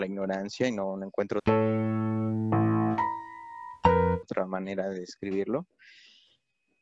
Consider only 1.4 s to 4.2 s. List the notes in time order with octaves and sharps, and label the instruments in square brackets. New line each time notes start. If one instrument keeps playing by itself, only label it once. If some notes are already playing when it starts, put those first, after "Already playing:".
[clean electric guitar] A2 [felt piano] A4 C#5
[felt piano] A1
A#5 B5
[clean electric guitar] F2 A#5 [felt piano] A#4 B4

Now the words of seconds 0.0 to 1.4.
la ignorancia y no encuentro